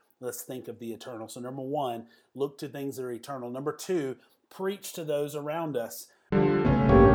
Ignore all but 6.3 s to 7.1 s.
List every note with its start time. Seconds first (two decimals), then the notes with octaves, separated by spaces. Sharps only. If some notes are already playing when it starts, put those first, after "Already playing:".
6.32 D3 F3 G3
6.65 B1 C#3 A3 B3 C#4
6.89 A1 G2 C#3 A#3 G4 C#5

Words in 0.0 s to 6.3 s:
let's think of the eternal. So, number one, look to things that are eternal. Number two, preach to those around us.